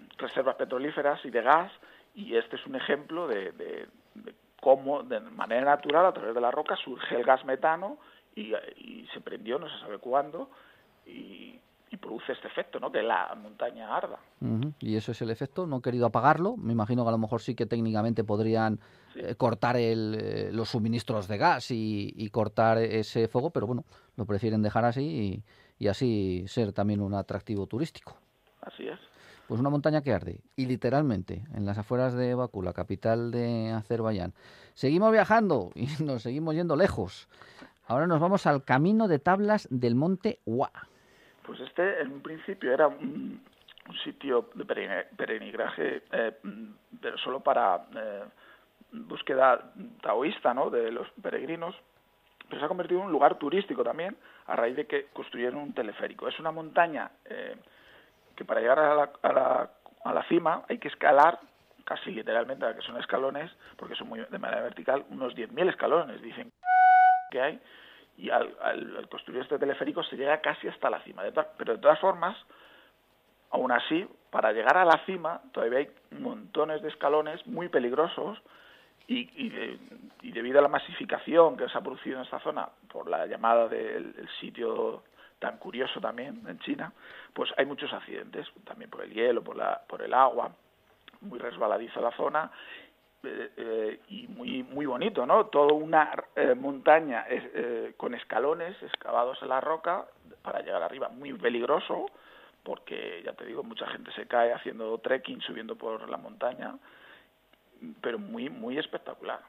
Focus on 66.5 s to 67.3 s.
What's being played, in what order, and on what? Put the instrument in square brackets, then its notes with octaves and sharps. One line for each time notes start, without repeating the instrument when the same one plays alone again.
[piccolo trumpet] F#5